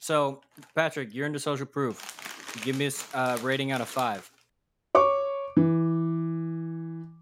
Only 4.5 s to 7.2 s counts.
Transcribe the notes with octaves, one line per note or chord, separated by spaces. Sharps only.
C#5 C#6 D6
E3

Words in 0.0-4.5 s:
So, Patrick, you're into social proof. Give me a uh, rating out of five.